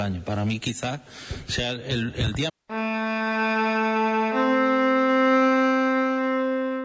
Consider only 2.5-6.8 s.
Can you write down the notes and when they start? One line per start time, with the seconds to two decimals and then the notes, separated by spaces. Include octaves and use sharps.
2.70 A3
4.34 C4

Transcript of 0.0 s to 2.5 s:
año. Para mí quizás sea el, el día